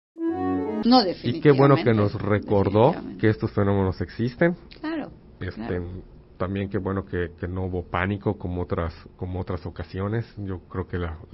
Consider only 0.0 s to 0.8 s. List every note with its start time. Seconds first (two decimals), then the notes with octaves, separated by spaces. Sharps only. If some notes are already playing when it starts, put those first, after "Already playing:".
0.19 E4
0.28 F#2 F#4
0.56 A4
0.64 A3 D#4 G#4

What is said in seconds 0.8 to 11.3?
No, Y qué bueno que nos recordó que estos fenómenos existen. Claro. Este, También qué bueno que, que, no hubo pánico como otras, como otras ocasiones. Yo creo que la,